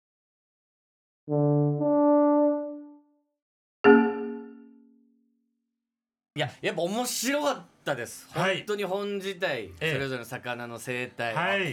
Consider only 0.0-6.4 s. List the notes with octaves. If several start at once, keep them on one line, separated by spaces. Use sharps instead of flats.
D3
D4
A#3 C#4 G#4